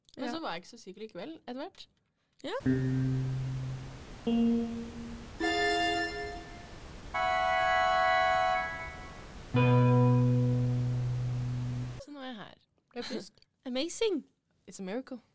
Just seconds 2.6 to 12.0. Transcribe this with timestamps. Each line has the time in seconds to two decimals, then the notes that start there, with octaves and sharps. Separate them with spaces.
2.66 C3
4.27 A#3
5.40 E4 G#4 F5 A6
7.14 E5 F#5 G#5 B5 C#6
9.54 B2 B4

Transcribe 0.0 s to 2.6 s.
Men Ja. så var jeg ikke så syk likevel, etter hvert. Ja.